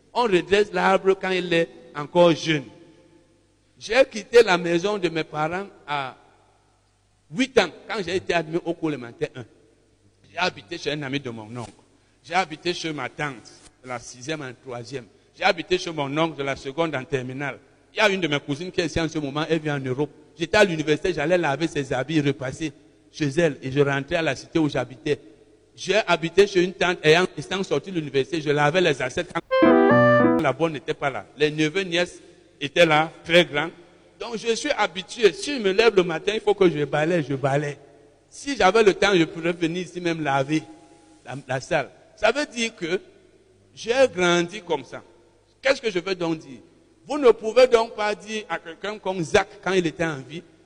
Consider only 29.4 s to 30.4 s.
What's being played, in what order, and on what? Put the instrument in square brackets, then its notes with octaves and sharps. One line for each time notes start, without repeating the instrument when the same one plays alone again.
[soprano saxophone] C5
[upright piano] B3 E4
[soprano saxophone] G4
[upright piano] B2 [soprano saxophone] D5
[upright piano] B3 E4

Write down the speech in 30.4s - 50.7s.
la bonne n'était pas là. Les neveux, nièces étaient là, très grands. Donc je suis habitué. Si je me lève le matin, il faut que je balaye, je balaye. Si j'avais le temps, je pourrais venir ici même laver la, la salle. Ça veut dire que j'ai grandi comme ça. Qu'est-ce que je veux donc dire? Vous ne pouvez donc pas dire à quelqu'un comme Zach quand il était en vie,